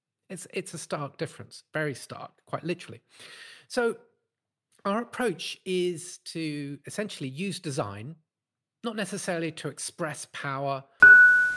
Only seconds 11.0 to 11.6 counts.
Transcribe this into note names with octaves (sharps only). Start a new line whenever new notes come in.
F#6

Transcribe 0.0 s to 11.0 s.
It's, it's a stark difference, very stark, quite literally. So, our approach is to essentially use design, not necessarily to express power